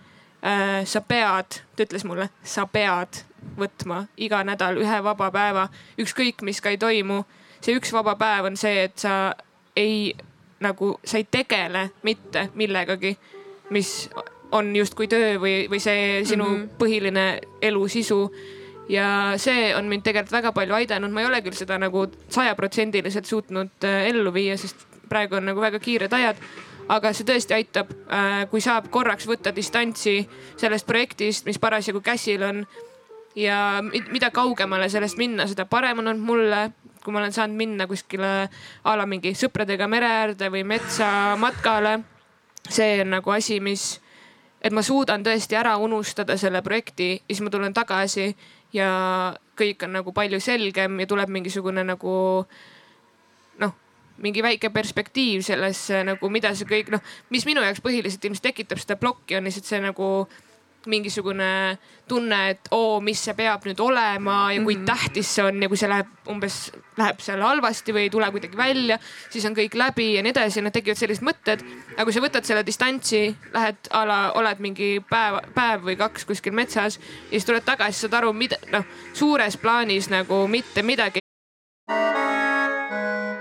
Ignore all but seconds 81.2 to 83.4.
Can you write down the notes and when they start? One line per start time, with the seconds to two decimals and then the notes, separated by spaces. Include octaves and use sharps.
81.89 A3 D4 D#4 G4 A#5 B5
82.14 C#4 A4 C#5 D#5 G#5 D#6
82.90 G#3 B4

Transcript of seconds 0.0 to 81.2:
äh,. sa pead, ta ütles mulle, sa pead võtma iga nädal ühe vaba päeva, ükskõik mis ka ei toimu. see üks vaba päev on see, et sa ei nagu, sa ei tegele mitte millegagi, mis on justkui töö või, või see sinu mm -hmm. põhiline elu sisu ja see on mind tegelikult väga palju aidanud, ma ei ole küll seda nagu sajaprotsendiliselt suutnud äh, ellu viia, sest praegu on nagu väga kiired ajad aga see tõesti aitab, äh, kui saab korraks võtta distantsi sellest projektist, mis parasjagu käsil on. Ja mida kaugemale sellest minna, seda parem on olnud mulle, kui ma olen saanud minna kuskile a la mingi sõpradega mere äärde või metsamatkale. see on nagu asi, mis, et ma suudan tõesti ära unustada selle projekti ja siis ma tulen tagasi ja kõik on nagu palju selgem ja tuleb mingisugune nagu mingi väike perspektiiv sellesse nagu, mida see kõik noh, mis minu jaoks põhiliselt ilmselt tekitab seda plokki, on lihtsalt see nagu mingisugune tunne, et oo, mis see peab nüüd olema ja kui mm -hmm. tähtis see on ja kui see läheb umbes, läheb seal halvasti või ei tule kuidagi välja, siis on kõik läbi ja nii edasi, need tekivad sellised mõtted. aga kui sa võtad selle distantsi, lähed a la, oled mingi päev, päev või kaks kuskil metsas ja siis tuled tagasi, saad aru, mida noh, suures plaanis nagu mitte midagi